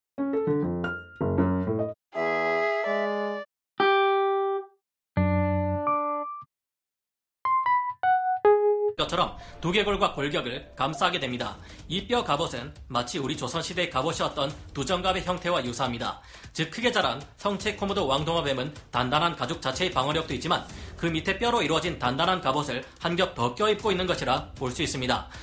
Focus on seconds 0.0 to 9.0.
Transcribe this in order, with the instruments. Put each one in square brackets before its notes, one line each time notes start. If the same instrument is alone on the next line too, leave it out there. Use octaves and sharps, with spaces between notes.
[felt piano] C#4
A4
D3
F2
F6
F#1
F#2
A2
D#5
[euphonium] E2 [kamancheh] G#4 [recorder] E5
[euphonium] G#3 [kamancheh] D5
[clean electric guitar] G4
[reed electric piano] F#2 [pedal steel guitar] D4
[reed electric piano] D6
C6
B5
F#5
G#4